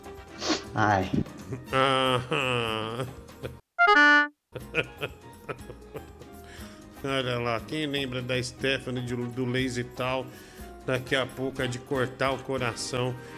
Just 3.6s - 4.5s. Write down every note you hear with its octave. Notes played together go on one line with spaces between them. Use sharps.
F5
G#4
D4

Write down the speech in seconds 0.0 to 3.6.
Ai.